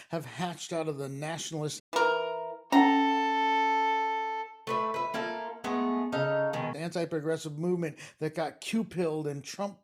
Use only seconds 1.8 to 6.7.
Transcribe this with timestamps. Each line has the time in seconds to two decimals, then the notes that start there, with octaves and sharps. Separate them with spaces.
1.93 E3 A#4
2.72 C#4 A4 F#5 A#5
4.67 A3 B4 E5
4.94 B4 E5
5.14 A#3 E4 F4 A4
5.64 G#3 A3 B3
6.12 C#3 D#4 A4 F5
6.53 B2 D#3 G#3